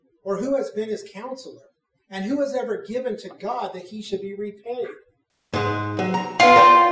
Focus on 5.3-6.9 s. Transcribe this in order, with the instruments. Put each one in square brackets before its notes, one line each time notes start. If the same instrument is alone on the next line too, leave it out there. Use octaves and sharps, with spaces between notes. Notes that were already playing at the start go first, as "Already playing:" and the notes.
[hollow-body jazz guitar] G#2 G#3
F#3
A#5
[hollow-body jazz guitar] A2 B3 [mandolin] F4
[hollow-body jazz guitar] A#4 D5 G5